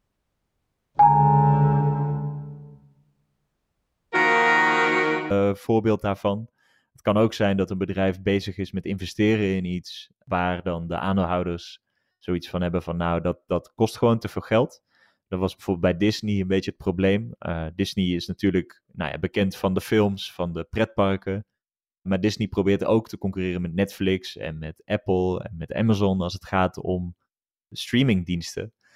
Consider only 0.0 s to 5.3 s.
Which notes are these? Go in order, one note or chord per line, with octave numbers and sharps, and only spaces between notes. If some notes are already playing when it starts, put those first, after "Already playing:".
C#2 D3 G#5 A#5
D#3 F3 A#3 F#4 A#4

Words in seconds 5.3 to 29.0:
voorbeeld daarvan. Het kan ook zijn dat een bedrijf bezig is met investeren in iets waar dan de aandeelhouders zoiets van hebben van, nou, dat, dat kost gewoon te veel geld. Dat was bijvoorbeeld bij Disney een beetje het probleem. Uh, Disney is natuurlijk nou ja, bekend van de films, van de pretparken. Maar Disney probeert ook te concurreren met Netflix en met Apple en met Amazon als het gaat om streamingdiensten.